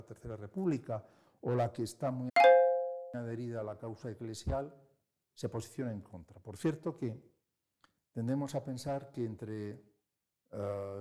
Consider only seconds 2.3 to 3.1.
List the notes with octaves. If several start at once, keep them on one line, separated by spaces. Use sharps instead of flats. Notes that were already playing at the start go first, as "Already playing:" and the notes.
C5 F5 G#5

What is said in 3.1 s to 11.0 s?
adherida a la causa eclesial, se posiciona en contra. Por cierto que tendemos a pensar que entre uh,